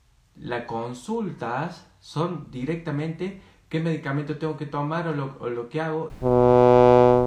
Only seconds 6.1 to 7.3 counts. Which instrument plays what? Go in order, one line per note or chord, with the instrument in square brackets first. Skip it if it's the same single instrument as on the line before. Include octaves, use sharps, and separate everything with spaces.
[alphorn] B2